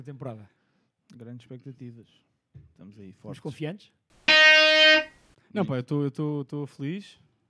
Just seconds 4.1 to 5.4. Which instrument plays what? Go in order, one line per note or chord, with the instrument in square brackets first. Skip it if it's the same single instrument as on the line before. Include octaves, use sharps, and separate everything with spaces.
[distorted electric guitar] D#4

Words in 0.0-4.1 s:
temporada? Grandes expectativas. Estamos aí Estamos fortes. confiantes?